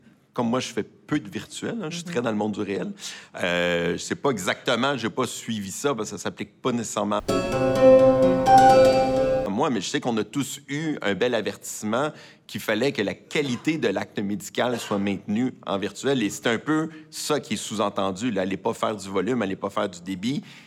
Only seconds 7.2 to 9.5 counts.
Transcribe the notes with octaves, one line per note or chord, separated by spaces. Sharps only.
F#3 E5
C3
C4
C3
F#3
C3 G5
F#5
C4 E5
E5
C3
D3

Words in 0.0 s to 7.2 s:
comme moi, je fais peu de virtuel, hein, je suis très dans le monde du réel. Euh, je sais pas exactement, j'ai pas suivi ça parce que ça s'applique pas nécessairement